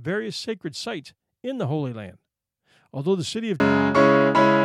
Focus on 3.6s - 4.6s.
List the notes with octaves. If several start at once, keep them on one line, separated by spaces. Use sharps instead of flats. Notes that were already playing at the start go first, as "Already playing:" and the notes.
Already playing: F#2 C#3 G#3
C#3 G#3 C#4 E4 C#6
C#3 G#3 C#4 E4 B5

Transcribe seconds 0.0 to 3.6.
various sacred sites in the Holy Land. Although the city of